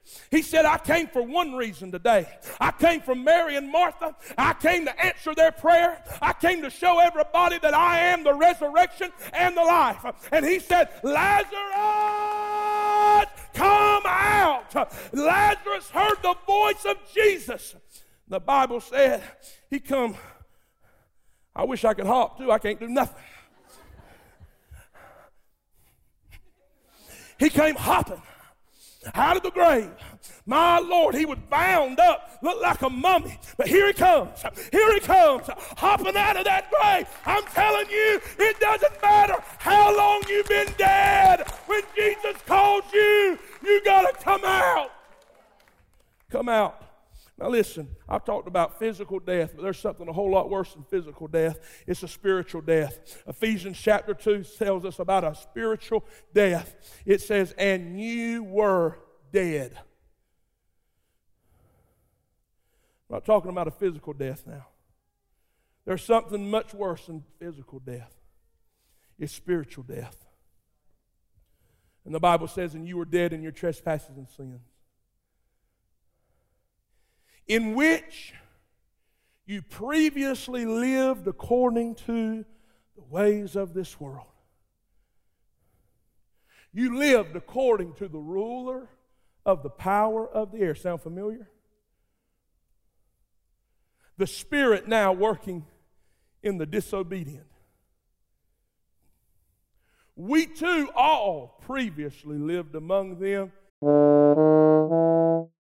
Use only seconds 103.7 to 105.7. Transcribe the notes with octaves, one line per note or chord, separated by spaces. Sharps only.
D3
D#3
E3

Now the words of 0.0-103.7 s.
He said, I came for one reason today. I came for Mary and Martha. I came to answer their prayer. I came to show everybody that I am the resurrection and the life. And he said, Lazarus, come out. Lazarus heard the voice of Jesus. The Bible said he come. I wish I could hop too. I can't do nothing. He came hopping out of the grave. My Lord, he was bound up, looked like a mummy. But here he comes. Here he comes, hopping out of that grave. I'm telling you, it doesn't matter how long you've been dead. When Jesus calls you, you got to come out. Come out. Now, listen, I've talked about physical death, but there's something a whole lot worse than physical death. It's a spiritual death. Ephesians chapter 2 tells us about a spiritual death. It says, And you were dead. I'm not talking about a physical death now. There's something much worse than physical death it's spiritual death. And the Bible says, And you were dead in your trespasses and sins in which you previously lived according to the ways of this world. You lived according to the ruler of the power of the air. Sound familiar? The Spirit now working in the disobedient. We too all previously lived among them